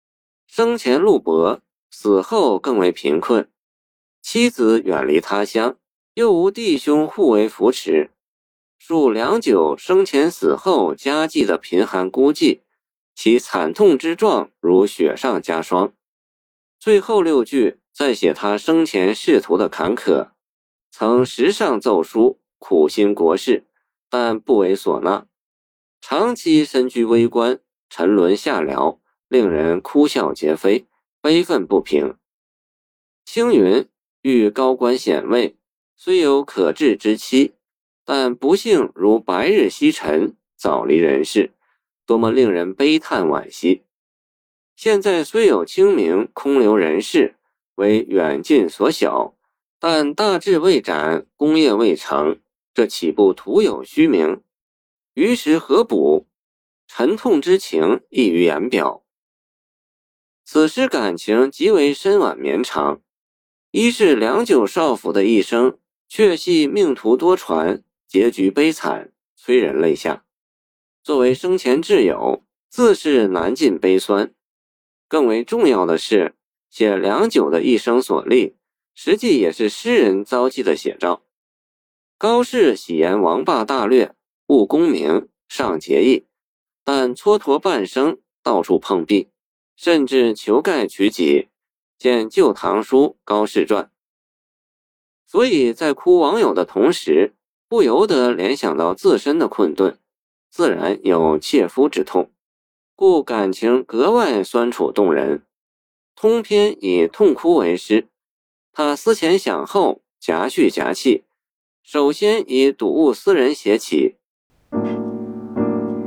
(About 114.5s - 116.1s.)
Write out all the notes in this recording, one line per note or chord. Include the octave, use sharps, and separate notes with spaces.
A2 F#3 A#3 D4
A2 F#3 A#3 D4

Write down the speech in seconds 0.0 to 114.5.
生前路薄，死后更为贫困，妻子远离他乡，又无弟兄互为扶持。述良久生前死后家计的贫寒孤寂，其惨痛之状如雪上加霜。最后六句在写他生前仕途的坎坷，曾时上奏书，苦心国事，但不为所纳，长期身居微官，沉沦下僚，令人哭笑皆非，悲愤不平。青云遇高官显位，虽有可治之期，但不幸如白日西沉，早离人世，多么令人悲叹惋惜！现在虽有清明空留人世，为远近所晓，但大志未展，功业未成，这岂不徒有虚名？于时何补？沉痛之情溢于言表。此时感情极为深婉绵长。一是良久少府的一生，却系命途多舛，结局悲惨，催人泪下。作为生前挚友，自是难尽悲酸。更为重要的是，写良久的一生所历，实际也是诗人遭际的写照。高适喜言王霸大略，务功名，尚节义，但蹉跎半生，到处碰壁，甚至求盖取己。见《旧唐书·高适传》，所以在哭网友的同时，不由得联想到自身的困顿，自然有切肤之痛，故感情格外酸楚动人。通篇以痛哭为诗，他思前想后，夹叙夹气，首先以睹物思人写起，